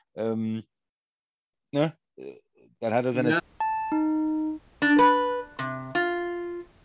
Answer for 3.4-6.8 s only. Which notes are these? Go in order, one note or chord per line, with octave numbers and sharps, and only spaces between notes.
A5
D#4
D4
B4
C3
F4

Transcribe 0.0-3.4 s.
Ähm, ne? Dann hat er seine ja.